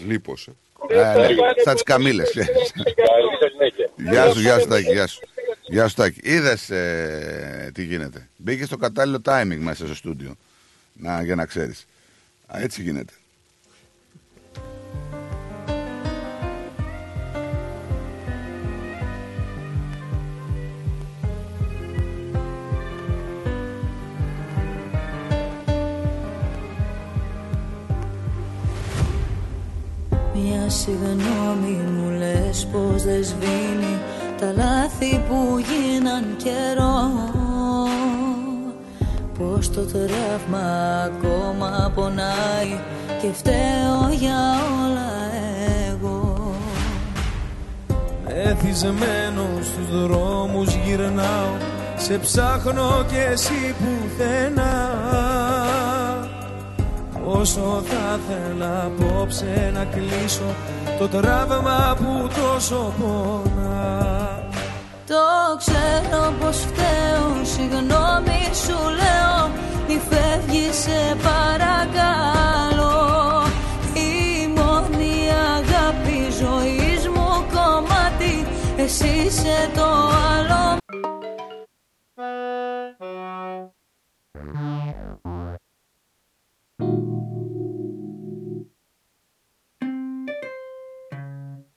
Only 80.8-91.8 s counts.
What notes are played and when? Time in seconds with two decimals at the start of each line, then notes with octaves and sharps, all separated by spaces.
80.89 G3 G4
81.04 D#4
81.22 A4 E5
81.38 F#5 B5
81.51 A4
82.19 B3
83.01 F#3
84.35 D2
84.54 D3
84.92 G1
85.25 F2
86.79 A#2 D#3 G#3 D#4 F4 F#4
89.82 C4
90.28 D5
90.42 C5
91.12 C#3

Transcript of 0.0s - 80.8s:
Λίπος. Ε, ναι, σαν τις καμίλε. Καλή συνέχεια. Γεια σου, γεια σου Τάκη, γεια σου. Γεια σου Τάκη. Είδες ε, τι γίνεται. Μπήκε στο κατάλληλο timing μέσα στο στούντιο. Να, για να ξέρεις. Α, έτσι γίνεται. Μια συγγνώμη μου λες πως δεν σβήνει τα λάθη που γίναν καιρό. Πως το τραύμα ακόμα πονάει και φταίω για όλα εγώ. Εθισμένο στους δρόμους γυρνάω Σε ψάχνω και εσύ πουθενά Όσο θα θέλα απόψε να κλείσω Το τραύμα που τόσο πονά. Το ξέρω πως φταίω Συγγνώμη σου λέω Μη φεύγεις σε παρακαλώ. Η μόνη αγάπη ζωής μου κομμάτι Εσύ είσαι το άλλο